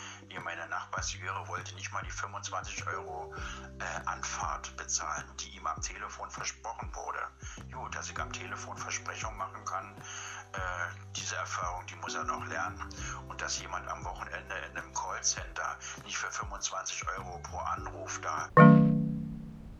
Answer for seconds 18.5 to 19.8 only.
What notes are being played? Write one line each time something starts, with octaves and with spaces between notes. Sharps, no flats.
D#3 F#3 A3 C#4